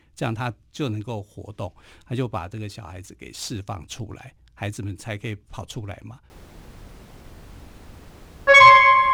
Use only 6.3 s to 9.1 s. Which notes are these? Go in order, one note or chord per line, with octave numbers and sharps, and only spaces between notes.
C#5
C#6
C6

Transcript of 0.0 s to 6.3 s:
这样他就能够活动，他就把这个小孩子给释放出来，孩子们才可以跑出来嘛。